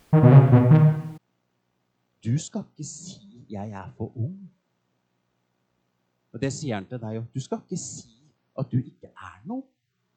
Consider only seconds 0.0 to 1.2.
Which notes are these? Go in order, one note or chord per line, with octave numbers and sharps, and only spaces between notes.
D#3
B2
C#3
B2
D#3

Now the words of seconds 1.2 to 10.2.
Du skal ikke si 'jeg er for ung'. Og det sier han til deg òg. Du skal ikke si at du ikke er noe.